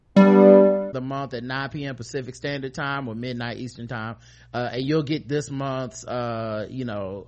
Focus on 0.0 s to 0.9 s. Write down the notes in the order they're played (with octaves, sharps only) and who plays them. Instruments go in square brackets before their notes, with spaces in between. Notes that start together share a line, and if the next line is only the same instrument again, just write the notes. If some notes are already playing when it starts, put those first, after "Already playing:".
[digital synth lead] G3 [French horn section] B3 D4 G4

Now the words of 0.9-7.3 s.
the month at 9 p.m. Pacific Standard Time or midnight Eastern Time. Uh, and you'll get this month's, uh, you know,